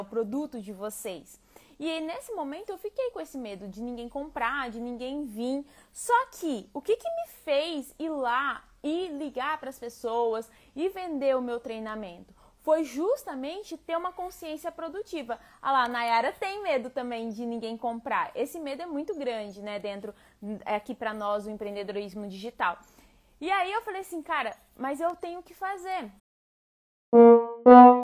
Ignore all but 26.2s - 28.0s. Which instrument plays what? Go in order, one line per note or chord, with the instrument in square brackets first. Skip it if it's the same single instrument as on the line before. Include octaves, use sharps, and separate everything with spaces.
[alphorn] A#3
B3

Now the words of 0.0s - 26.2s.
O produto de vocês. E nesse momento eu fiquei com esse medo de ninguém comprar, de ninguém vir. Só que o que, que me fez ir lá e ligar para as pessoas e vender o meu treinamento? Foi justamente ter uma consciência produtiva. Ah lá, a Nayara tem medo também de ninguém comprar. Esse medo é muito grande, né? Dentro aqui para nós, o empreendedorismo digital. E aí eu falei assim, cara, mas eu tenho que fazer.